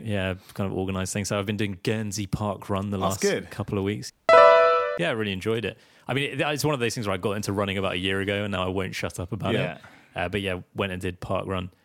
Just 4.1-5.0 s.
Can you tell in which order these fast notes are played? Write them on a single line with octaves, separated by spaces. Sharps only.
E5 B4 D5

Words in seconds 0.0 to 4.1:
yeah, kind of organised thing. So I've been doing Guernsey Park Run the last couple of weeks.